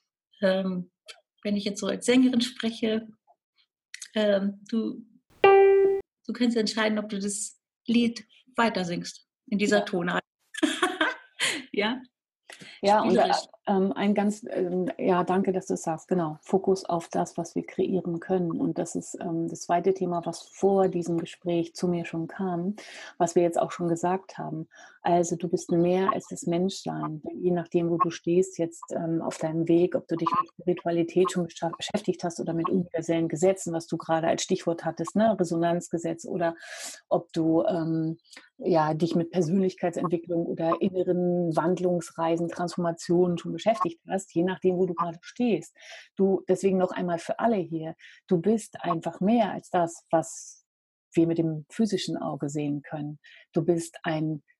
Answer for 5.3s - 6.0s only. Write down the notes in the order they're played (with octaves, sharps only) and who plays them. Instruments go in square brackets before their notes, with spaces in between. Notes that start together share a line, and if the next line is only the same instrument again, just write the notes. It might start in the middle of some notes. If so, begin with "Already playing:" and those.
[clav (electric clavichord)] G4